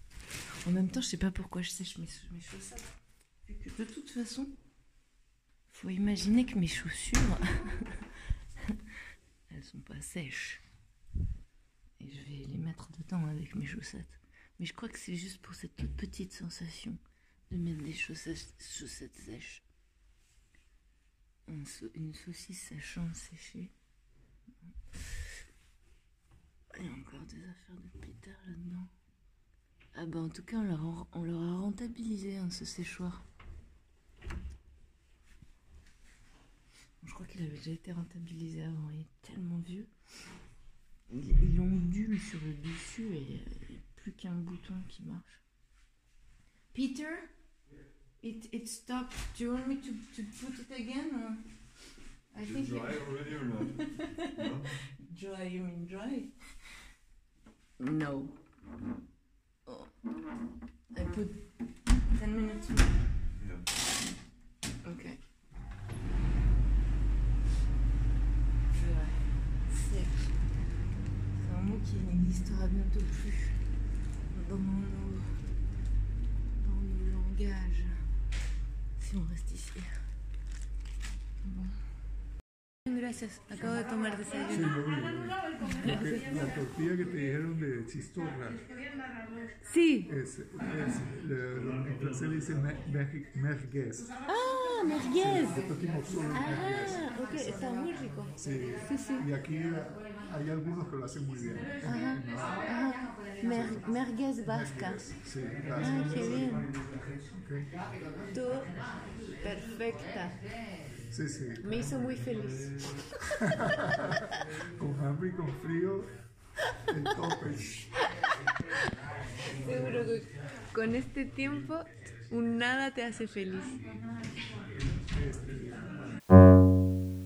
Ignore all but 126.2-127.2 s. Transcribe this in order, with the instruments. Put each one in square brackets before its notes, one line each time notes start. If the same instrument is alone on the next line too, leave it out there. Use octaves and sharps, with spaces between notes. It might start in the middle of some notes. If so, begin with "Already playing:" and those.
[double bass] F#2